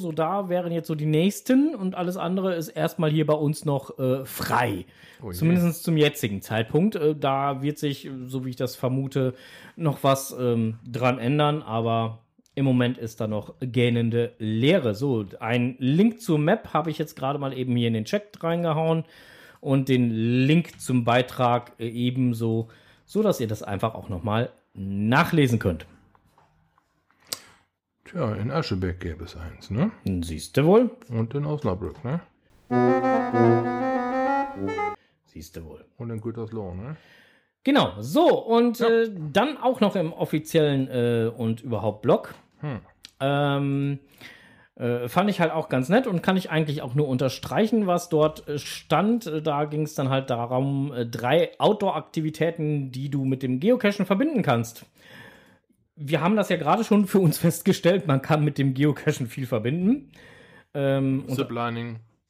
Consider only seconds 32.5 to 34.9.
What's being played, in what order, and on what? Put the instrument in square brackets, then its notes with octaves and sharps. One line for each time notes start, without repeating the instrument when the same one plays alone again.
[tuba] B2 [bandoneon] B3
[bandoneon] C4
C4
A#3
B3
[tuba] A#2 [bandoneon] B3
[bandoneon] A#3
B3
B3
C4
B3
C4
C#4
[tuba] G2
[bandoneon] A4
G#4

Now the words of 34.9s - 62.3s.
Siehst du wohl. Und in Gütersloh, ne? Genau, so, und äh, dann auch noch im offiziellen äh, und überhaupt Blog. Ähm, äh, fand ich halt auch ganz nett und kann ich eigentlich auch nur unterstreichen, was dort äh, stand. Äh, Da ging es dann halt darum, äh, drei Outdoor-Aktivitäten, die du mit dem Geocachen verbinden kannst. Wir haben das ja gerade schon für uns festgestellt, man kann mit dem Geocachen viel verbinden. Ähm, und Ziplining.